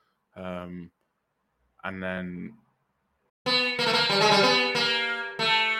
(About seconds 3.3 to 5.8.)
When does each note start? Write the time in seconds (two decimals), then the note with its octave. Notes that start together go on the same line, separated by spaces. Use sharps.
3.46 B3
3.79 A#3
3.86 A3
3.93 A#3
4.10 G3
4.21 G#3
4.31 G3
4.43 B3
4.75 A#3
5.39 A3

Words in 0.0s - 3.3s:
um, and then